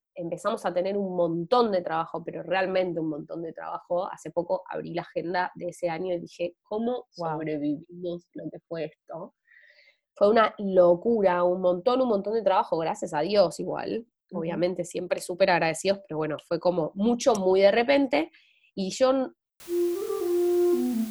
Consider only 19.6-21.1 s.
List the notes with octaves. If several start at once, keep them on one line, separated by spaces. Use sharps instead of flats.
F4
G4
A4
G4
F4
B3
A3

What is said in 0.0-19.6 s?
empezamos a tener un montón de trabajo, pero realmente un montón de trabajo. Hace poco abrí la agenda de ese año y dije, ¿cómo sobrevivimos lo que fue esto? Fue una locura, un montón, un montón de trabajo, gracias a Dios igual. Obviamente siempre súper agradecidos, pero bueno, fue como mucho, muy de repente. Y yo